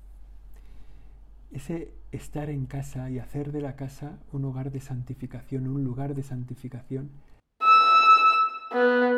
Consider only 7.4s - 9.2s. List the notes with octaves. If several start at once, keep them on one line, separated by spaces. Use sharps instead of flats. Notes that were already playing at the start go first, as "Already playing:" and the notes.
E6
B3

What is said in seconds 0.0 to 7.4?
Ese estar en casa y hacer de la casa un hogar de santificación, un lugar de santificación,